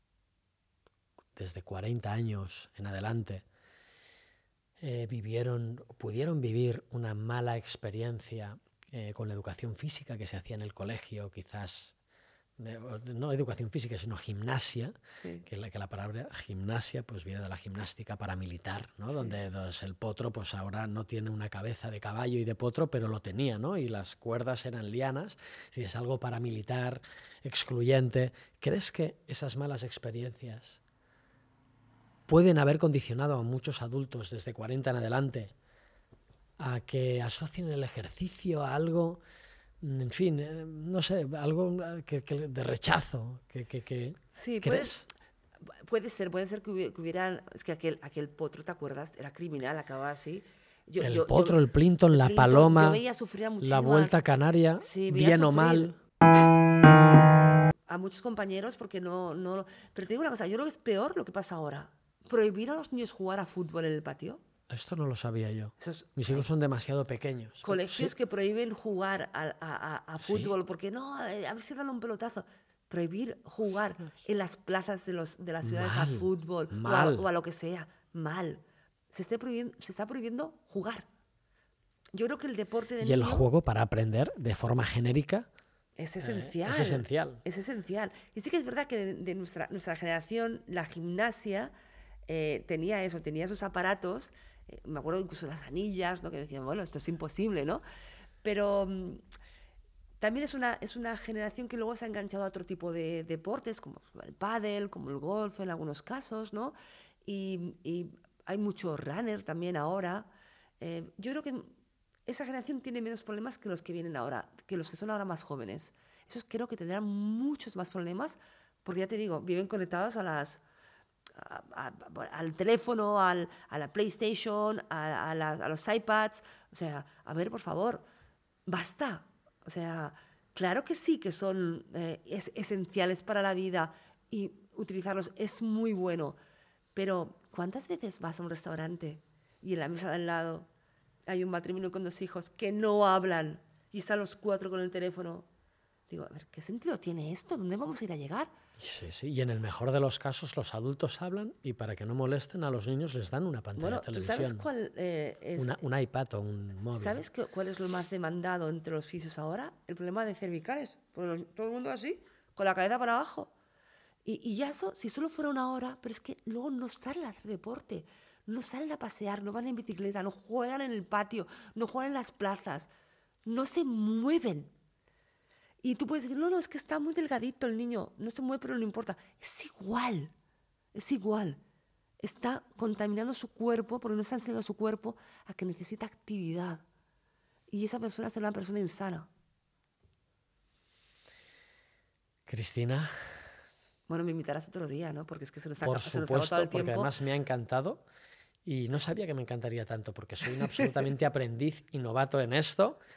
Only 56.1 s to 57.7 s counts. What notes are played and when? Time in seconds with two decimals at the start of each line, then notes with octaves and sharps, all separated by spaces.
56.21 E3
56.83 D#3
57.14 D#3